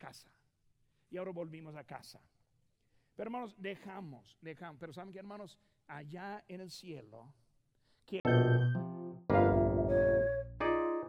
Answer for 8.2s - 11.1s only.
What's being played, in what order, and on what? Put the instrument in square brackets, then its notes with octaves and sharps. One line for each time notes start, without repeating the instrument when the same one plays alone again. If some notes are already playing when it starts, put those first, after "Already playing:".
[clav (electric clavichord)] A#1 A4 [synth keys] B2 G6
[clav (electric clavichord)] C3 [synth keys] F3
[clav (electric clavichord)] G1 F2 A#3 [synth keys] B4 F5
[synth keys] A#1 [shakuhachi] E5
[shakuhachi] C#5
[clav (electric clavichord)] D#4 G#4 D5 [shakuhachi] F4